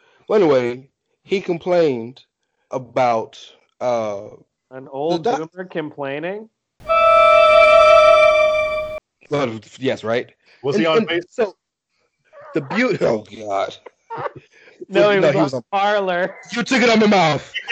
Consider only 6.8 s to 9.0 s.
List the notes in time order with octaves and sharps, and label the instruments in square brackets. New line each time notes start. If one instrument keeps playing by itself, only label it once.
[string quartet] D#5 D6 [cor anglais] E5